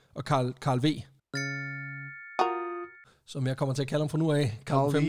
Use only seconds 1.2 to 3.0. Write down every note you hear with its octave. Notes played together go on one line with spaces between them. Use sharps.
C#3 F6 A6 C#7
F4 F#4 A#4 D#6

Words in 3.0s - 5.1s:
som jeg kommer til at kalde ham fra nu af, Karl Karl V.